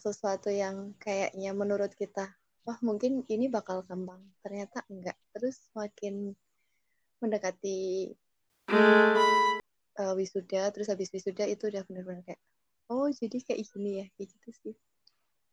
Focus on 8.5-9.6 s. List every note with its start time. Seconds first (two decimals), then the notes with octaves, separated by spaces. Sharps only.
8.68 G#3 A3
9.17 B5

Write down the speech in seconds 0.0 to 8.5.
sesuatu yang kayaknya menurut kita, wah mungkin ini bakal gampang. Ternyata enggak. Terus makin mendekati